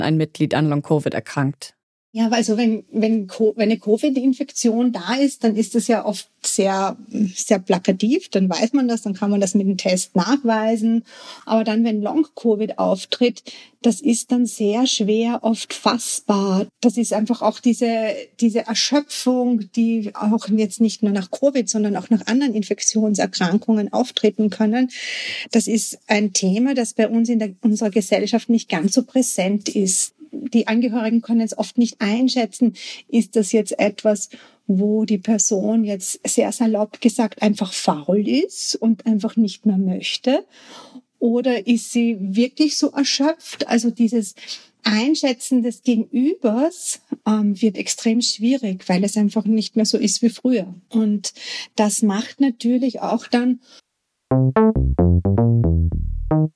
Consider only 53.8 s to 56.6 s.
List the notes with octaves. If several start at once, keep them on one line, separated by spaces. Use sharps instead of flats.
C3
A3
C2
F2
G2
A#2
E2
D#1
D#3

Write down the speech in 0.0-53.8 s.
ein Mitglied an Long-Covid erkrankt? Ja, also wenn, wenn, wenn eine Covid-Infektion da ist, dann ist das ja oft sehr, sehr plakativ. Dann weiß man das, dann kann man das mit dem Test nachweisen. Aber dann, wenn Long-Covid auftritt, das ist dann sehr schwer oft fassbar. Das ist einfach auch diese, diese Erschöpfung, die auch jetzt nicht nur nach Covid, sondern auch nach anderen Infektionserkrankungen auftreten können. Das ist ein Thema, das bei uns in der, unserer Gesellschaft nicht ganz so präsent ist die Angehörigen können es oft nicht einschätzen, ist das jetzt etwas, wo die Person jetzt sehr salopp gesagt einfach faul ist und einfach nicht mehr möchte? Oder ist sie wirklich so erschöpft? Also dieses Einschätzen des Gegenübers ähm, wird extrem schwierig, weil es einfach nicht mehr so ist wie früher. Und das macht natürlich auch dann